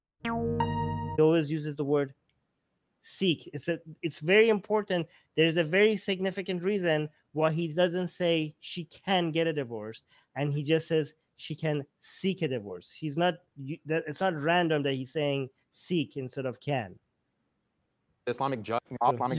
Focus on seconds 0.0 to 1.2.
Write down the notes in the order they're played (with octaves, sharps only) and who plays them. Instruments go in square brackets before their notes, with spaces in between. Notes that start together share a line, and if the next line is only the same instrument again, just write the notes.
[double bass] G1 D#3 [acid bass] A#3
[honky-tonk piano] A#5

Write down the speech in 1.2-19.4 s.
always uses the word seek. It's a, it's very important. There's a very significant reason why he doesn't say she can get a divorce, and he just says she can seek a divorce. He's not that it's not random that he's saying seek instead of can. Islamic judge. Islamic